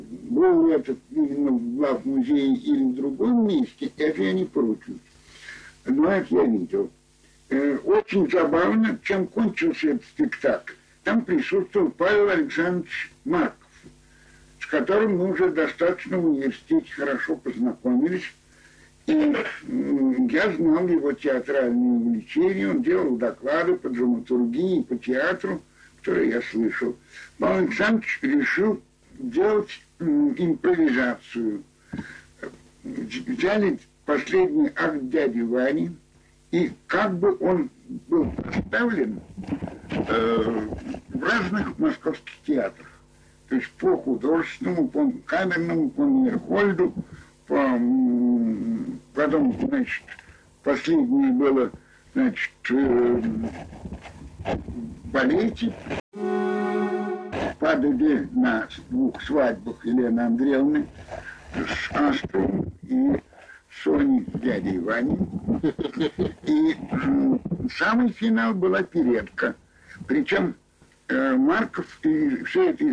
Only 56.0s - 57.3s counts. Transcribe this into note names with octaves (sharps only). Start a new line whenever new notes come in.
G#3 F#4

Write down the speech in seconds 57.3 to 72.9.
падали на двух свадьбах Елены Андреевны с Астровым и Соней дядей Ваней. И самый финал была передка. Причем э, Марков все это